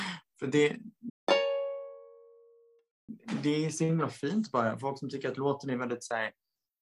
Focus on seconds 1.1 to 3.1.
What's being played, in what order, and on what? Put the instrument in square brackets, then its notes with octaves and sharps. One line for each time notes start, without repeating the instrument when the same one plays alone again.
[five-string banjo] A#4 C#5 G#5 A5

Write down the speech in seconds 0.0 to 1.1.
För det,